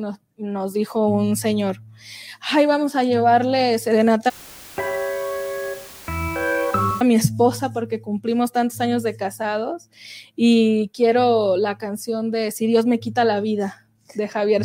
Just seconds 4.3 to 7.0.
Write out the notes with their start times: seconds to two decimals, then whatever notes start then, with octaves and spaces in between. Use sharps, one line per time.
4.78 G4 C#5 E5 B5
6.08 E2 E4
6.36 B4 C#5 G5
6.74 G#2 G3 C#6 E6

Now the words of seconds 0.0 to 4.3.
nos, dijo un señor, ay, vamos a llevarle serenata